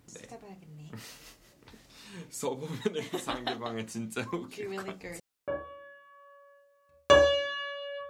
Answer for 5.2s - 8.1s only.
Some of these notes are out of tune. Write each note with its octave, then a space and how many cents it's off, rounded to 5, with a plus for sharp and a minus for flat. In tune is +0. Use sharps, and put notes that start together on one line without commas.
C#5 +30
C#5 +35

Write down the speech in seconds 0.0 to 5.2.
네. 찾아봐야겠네. 써보면은 상대방은 진짜. 웃길 거 Willikers.